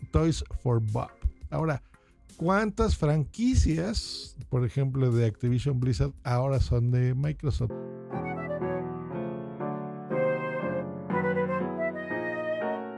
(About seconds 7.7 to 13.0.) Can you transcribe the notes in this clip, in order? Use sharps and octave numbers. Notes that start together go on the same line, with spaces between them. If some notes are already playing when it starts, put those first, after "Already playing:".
Already playing: C3 F3 A3
E2 B2 G#3 C#4 G5
F#5
E5
D5
E2 B2 F#3 C#5
C#3 F3 A3
D3 F#3 A3 D4
C3 D#3 F#3 A#3 D#4 C5
F#2 C#3 F3 A3 D4
F#2 D#3 F#3 A#3 B4
B4
B4
C5
F#3 B3 E4 G#4 B4
E5
D#5
A#2 F3 A#3 D#4 G#4
A3 C#4 F#4 A#4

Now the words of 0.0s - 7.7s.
Toys for Bob. Ahora, ¿cuántas franquicias, por ejemplo, de Activision Blizzard ahora son de Microsoft?